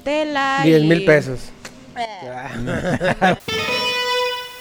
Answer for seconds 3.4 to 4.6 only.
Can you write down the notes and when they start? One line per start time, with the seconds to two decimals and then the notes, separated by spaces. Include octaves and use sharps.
3.49 A4
3.59 D#5
3.69 B4